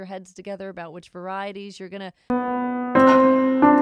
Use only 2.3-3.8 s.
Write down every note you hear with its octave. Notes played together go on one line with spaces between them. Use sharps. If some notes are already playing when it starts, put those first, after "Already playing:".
Already playing: B3
C4
D4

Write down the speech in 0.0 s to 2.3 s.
your heads together about which varieties you're going to